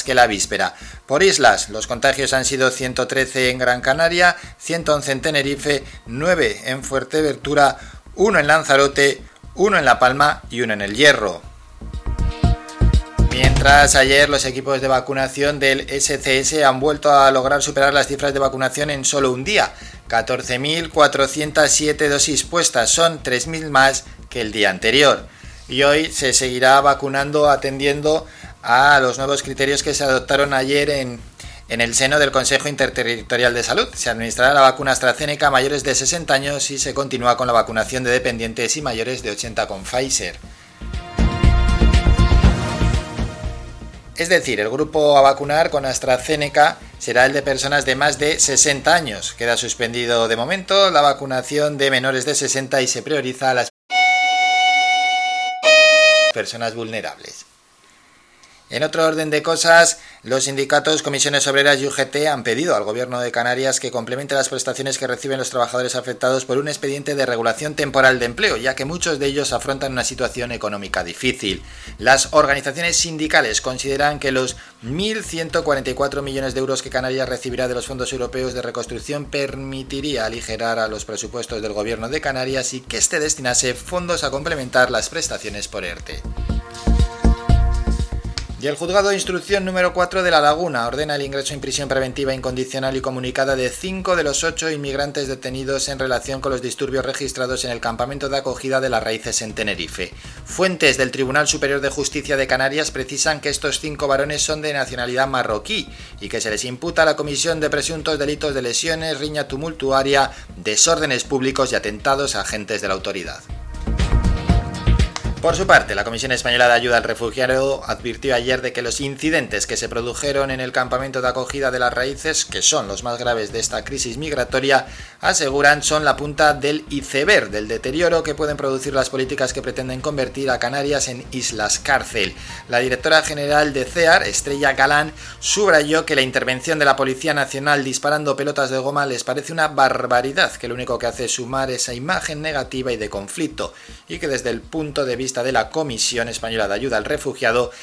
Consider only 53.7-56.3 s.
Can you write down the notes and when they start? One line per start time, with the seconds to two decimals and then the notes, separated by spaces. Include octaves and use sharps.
53.92 F#5
55.64 D#5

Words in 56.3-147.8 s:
personas vulnerables. En otro orden de cosas, Los sindicatos, comisiones obreras y UGT han pedido al Gobierno de Canarias que complemente las prestaciones que reciben los trabajadores afectados por un expediente de regulación temporal de empleo, ya que muchos de ellos afrontan una situación económica difícil. Las organizaciones sindicales consideran que los 1.144 millones de euros que Canarias recibirá de los fondos europeos de reconstrucción permitiría aligerar a los presupuestos del Gobierno de Canarias y que éste destinase fondos a complementar las prestaciones por ERTE. Y el juzgado de instrucción número 4 de La Laguna ordena el ingreso en prisión preventiva incondicional y comunicada de cinco de los ocho inmigrantes detenidos en relación con los disturbios registrados en el campamento de acogida de las raíces en Tenerife. Fuentes del Tribunal Superior de Justicia de Canarias precisan que estos cinco varones son de nacionalidad marroquí y que se les imputa la comisión de presuntos delitos de lesiones, riña tumultuaria, desórdenes públicos y atentados a agentes de la autoridad. Por su parte, la Comisión Española de Ayuda al Refugiado advirtió ayer de que los incidentes que se produjeron en el campamento de acogida de las raíces, que son los más graves de esta crisis migratoria, aseguran son la punta del iceberg del deterioro que pueden producir las políticas que pretenden convertir a Canarias en islas cárcel. La directora general de CEAR, Estrella Galán, subrayó que la intervención de la Policía Nacional disparando pelotas de goma les parece una barbaridad, que lo único que hace es sumar esa imagen negativa y de conflicto, y que desde el punto de vista de la Comisión Española de Ayuda al Refugiado